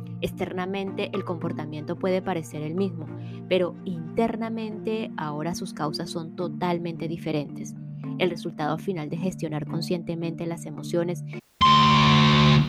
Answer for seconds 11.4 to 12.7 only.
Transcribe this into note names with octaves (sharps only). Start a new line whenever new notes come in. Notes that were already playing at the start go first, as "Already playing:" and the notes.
D2 C6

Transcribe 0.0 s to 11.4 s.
Externamente el comportamiento puede parecer el mismo, pero internamente ahora sus causas son totalmente diferentes. El resultado final de gestionar conscientemente las emociones